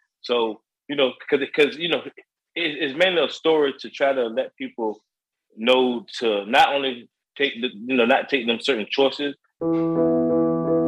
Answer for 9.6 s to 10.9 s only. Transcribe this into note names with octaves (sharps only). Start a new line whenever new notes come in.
E3
B3 E4
E3
B3 E4